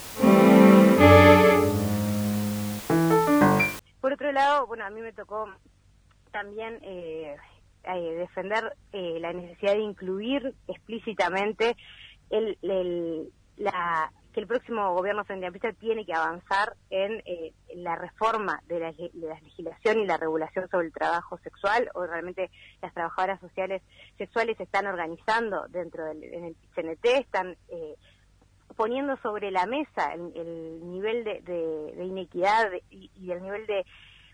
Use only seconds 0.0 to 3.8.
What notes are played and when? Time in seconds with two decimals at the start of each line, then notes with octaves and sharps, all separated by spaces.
0.19 E3 G3 A3 C4
0.98 F#2 D4 G#4 A4 D5
1.61 G#2
2.90 E3
3.10 A4
3.27 D4
3.41 G1
3.60 D7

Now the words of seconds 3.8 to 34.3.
Por otro lado, bueno, a mí me tocó también eh, eh, defender eh, la necesidad de incluir explícitamente el, la, que el próximo gobierno frente tiene que avanzar en eh, la reforma de la, legislación y la regulación sobre el trabajo sexual, o realmente las trabajadoras sociales sexuales se están organizando dentro del el CNT, están poniendo sobre la mesa el, nivel de, inequidad y, y, el nivel de